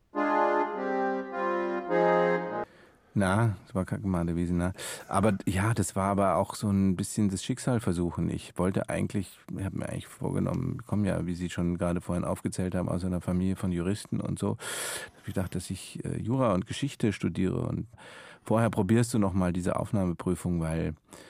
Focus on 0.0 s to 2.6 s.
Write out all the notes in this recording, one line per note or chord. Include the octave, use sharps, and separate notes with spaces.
G#3 D4 F4 G#4
G3 C4 G4
G3 C4 F4
F3 C4 D#4 G#4
A#2 G#3